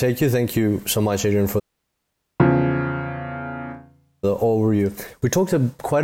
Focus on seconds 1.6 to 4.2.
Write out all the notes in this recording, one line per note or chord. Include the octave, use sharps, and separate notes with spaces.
E2 C#3 F3